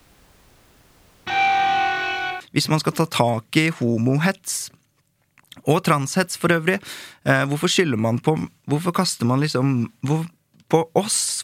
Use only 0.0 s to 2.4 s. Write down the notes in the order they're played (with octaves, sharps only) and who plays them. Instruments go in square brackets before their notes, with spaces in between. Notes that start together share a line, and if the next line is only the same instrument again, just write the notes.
[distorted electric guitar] F#4 G5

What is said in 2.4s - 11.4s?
Hvis man skal ta tak i homohets og transhets for øvrig. Eh, hvorfor skylder man på Hvorfor kaster man liksom hvor, på oss?